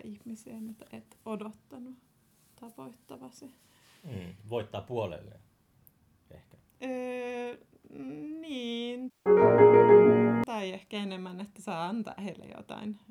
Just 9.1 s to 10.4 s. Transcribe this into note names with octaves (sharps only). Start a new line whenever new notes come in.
F#3 G#4
A#4
A#1
A#4
A#1 G#4
A#2 A#4
F#3 G#4
A#1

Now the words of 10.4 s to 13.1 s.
tai ehkä enemmän, että saa antaa heille jotain.